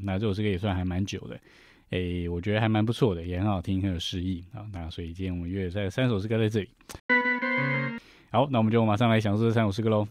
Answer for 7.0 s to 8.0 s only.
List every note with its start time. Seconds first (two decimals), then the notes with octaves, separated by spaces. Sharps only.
7.10 B3 B4
7.25 B3
7.42 B3 C5
7.57 C#3
7.74 A#3